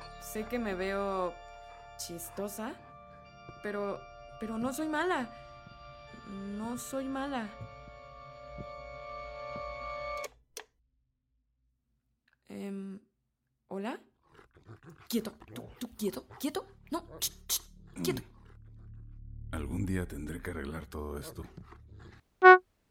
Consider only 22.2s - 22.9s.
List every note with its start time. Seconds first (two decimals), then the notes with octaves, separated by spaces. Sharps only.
22.44 F#4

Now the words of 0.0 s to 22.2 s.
Sé que me veo chistosa, pero. pero no soy mala. No soy mala. Eh, ¿Hola? Quieto, tú, tú, quieto, quieto. No, quieto. Algún día tendré que arreglar todo esto.